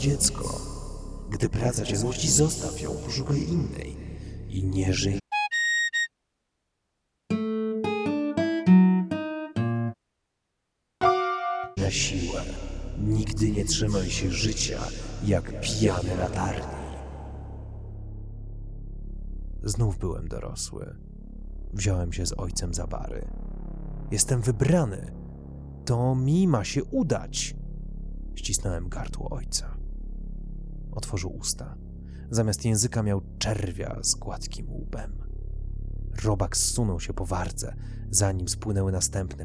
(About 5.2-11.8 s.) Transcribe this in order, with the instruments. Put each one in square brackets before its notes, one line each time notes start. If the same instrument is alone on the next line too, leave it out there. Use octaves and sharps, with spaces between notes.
[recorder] G#5
A#6
A#6
[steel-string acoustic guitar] A3
G#4
D4
E4
F#3
D#4
A#2
[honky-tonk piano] F#4 F5 D6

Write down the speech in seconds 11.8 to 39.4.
na siłę. Nigdy nie trzymaj się życia, jak pijany latarni. Znów byłem dorosły. Wziąłem się z ojcem za bary. Jestem wybrany. To mi ma się udać. Ścisnąłem gardło ojca. Otworzył usta. Zamiast języka miał czerwia z gładkim łbem. Robak zsunął się po wardze, zanim spłynęły następne,